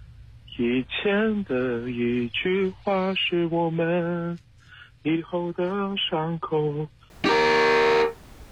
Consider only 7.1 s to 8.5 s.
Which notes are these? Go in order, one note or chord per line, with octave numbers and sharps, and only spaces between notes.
G4 A#4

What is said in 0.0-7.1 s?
以前的一句话是我们以后的伤口。